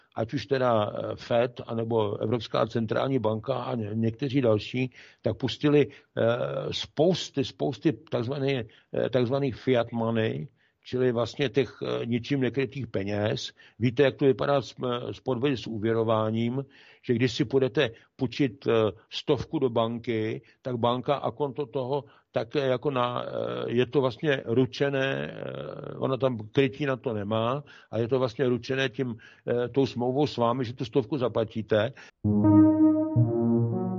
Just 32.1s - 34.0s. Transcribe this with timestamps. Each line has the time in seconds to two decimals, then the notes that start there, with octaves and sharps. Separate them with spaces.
32.24 G#2
32.44 D#4
32.80 D#4
33.16 A#2
33.72 F#3